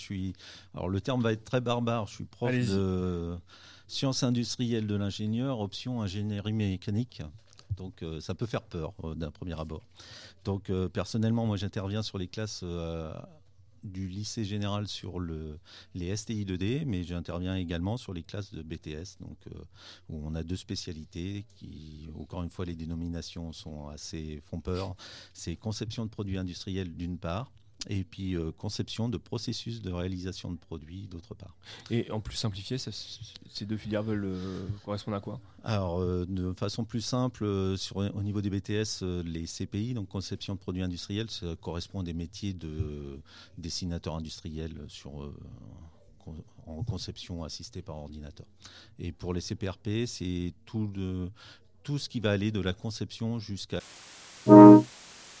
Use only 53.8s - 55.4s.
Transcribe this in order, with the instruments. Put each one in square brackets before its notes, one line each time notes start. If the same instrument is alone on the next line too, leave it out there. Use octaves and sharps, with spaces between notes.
[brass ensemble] B2 G#3 D#4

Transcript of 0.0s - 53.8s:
je suis. Alors, le terme va être très barbare. Je suis prof de sciences industrielles de l'ingénieur, option ingénierie mécanique. Donc, euh, ça peut faire peur d'un premier abord. Donc, personnellement, moi, j'interviens sur les classes. Du lycée général sur le, les STI 2D, mais j'interviens également sur les classes de BTS, donc, euh, où on a deux spécialités qui, encore une fois, les dénominations font peur. C'est conception de produits industriels d'une part, et puis euh, conception de processus de réalisation de produits d'autre part. Et en plus simplifié, ça- ces deux filières veulent euh, correspondre à quoi? Alors, euh, de façon plus simple, sur, au niveau des BTS, les CPI, donc conception de produits industriels, ça correspond à des métiers de dessinateur industriel sur, en conception assistée par ordinateur. Et pour les CPRP, c'est tout, de, tout ce qui va aller de la conception jusqu'à